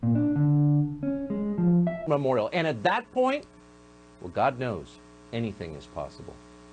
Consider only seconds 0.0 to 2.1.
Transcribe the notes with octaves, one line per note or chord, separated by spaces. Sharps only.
A#2
D4
D3
C#4
G#3
F3
E5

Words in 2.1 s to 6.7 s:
Memorial. And at that point, well, God knows, anything is possible.